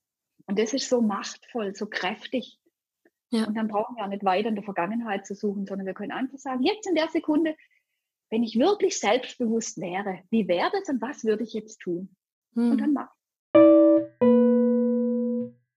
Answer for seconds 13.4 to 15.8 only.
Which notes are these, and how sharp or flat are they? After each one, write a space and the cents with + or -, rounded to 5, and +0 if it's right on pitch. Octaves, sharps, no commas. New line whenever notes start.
E4 -30 D5 +0
A#3 +0 B4 +0